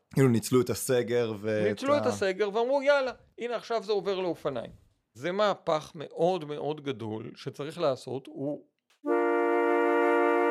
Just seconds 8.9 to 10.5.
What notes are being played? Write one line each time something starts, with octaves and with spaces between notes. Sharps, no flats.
D4 F4 A#4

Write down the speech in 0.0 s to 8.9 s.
כאילו ניצלו את הסגר ו... ניצלו את הסגר ואמרו יאללה, הנה עכשיו זה עובר לאופניים. זה מהפך מאוד מאוד גדול שצריך לעשות, הוא